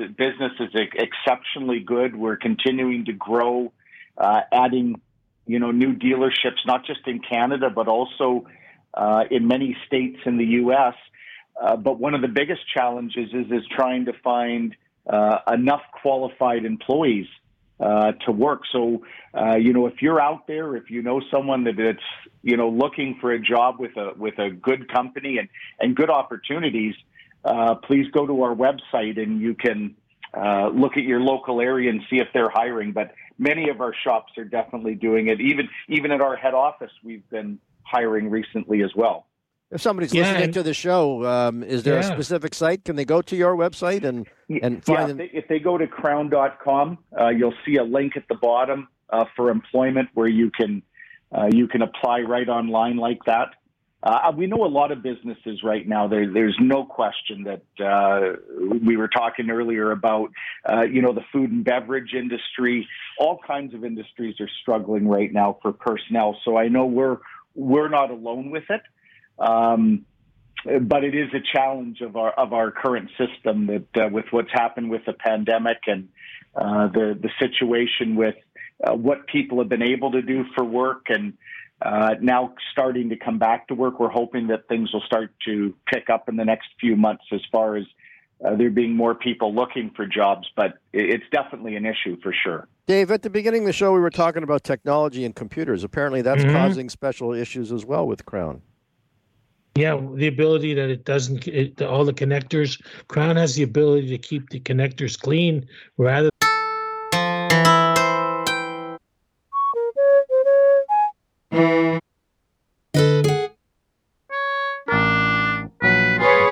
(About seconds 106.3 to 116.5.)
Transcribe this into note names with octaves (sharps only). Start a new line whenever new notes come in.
A4
F3
E3
E4
C5
G5
C#6
A#4
C#5
C5
C#5
G#5
E3
D3 A4 B4 D#5
G#4 F#5
C#5
A1 D4 A#4
A#1 F#3 B4
F4 G#4 B4 C#5